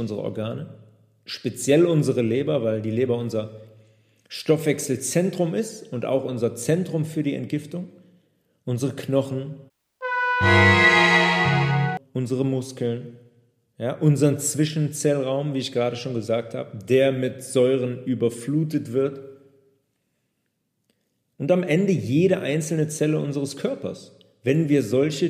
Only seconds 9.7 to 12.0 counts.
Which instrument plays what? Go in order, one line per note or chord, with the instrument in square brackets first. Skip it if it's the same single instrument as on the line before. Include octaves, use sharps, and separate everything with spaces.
[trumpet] B4
[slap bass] G2 [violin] F4 E5 [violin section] F#4 G#4 A#4
[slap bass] F3 [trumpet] F#5
[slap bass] C#3 F3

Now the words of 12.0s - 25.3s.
unsere Muskeln, ja, unseren Zwischenzellraum, wie ich gerade schon gesagt habe, der mit Säuren überflutet wird und am Ende jede einzelne Zelle unseres Körpers, wenn wir solche